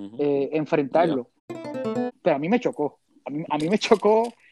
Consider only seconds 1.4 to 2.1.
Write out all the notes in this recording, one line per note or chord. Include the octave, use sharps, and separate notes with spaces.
F4
E4
D4
C4
A3
B3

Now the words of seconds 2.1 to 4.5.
Pero a mí me chocó, a mí, me chocó